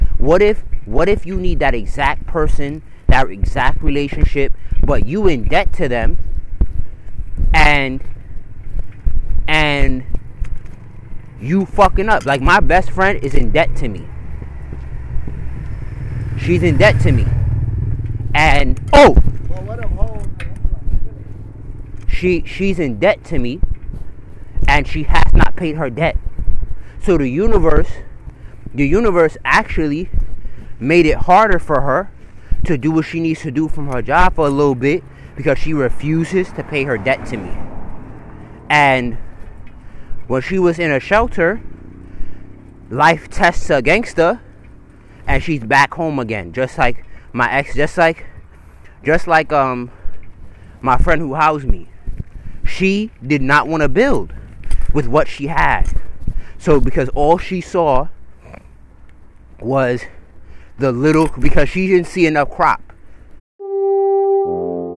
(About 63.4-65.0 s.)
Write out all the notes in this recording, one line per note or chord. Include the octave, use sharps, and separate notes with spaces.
G4
F2